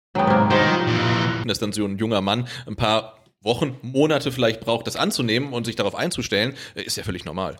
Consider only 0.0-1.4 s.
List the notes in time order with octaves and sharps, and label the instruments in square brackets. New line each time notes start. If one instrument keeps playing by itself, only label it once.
[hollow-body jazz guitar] G#2 G5 [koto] F#3 B3
[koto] C3 A#3
[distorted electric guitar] D#3 [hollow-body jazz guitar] G3 D#4 F#4 [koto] G4 C5
[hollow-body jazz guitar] F3
[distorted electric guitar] A#2 E3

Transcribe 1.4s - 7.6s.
Und dass dann so ein junger Mann ein paar Wochen, Monate vielleicht braucht, das anzunehmen und sich darauf einzustellen, äh, ist ja völlig normal.